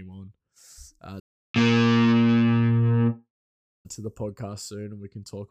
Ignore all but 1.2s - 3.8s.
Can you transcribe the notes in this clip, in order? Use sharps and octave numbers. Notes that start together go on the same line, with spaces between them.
A#2 A#3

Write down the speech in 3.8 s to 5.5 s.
to the podcast soon and we can talk